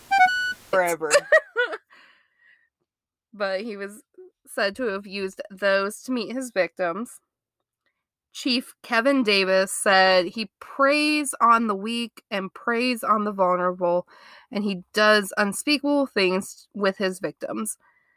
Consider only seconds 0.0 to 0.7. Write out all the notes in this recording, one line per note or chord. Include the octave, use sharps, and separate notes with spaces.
G5
F#5
F#6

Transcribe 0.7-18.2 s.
Forever. But he was said to have used those to meet his victims. Chief Kevin Davis said he preys on the weak and preys on the vulnerable, and he does unspeakable things with his victims.